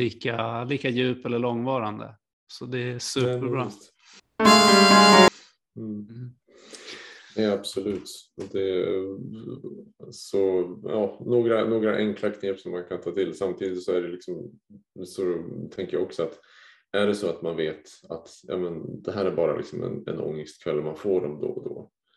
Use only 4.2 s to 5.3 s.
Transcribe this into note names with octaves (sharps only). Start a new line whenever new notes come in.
A3
G#3 F5
G3
G#3
F#3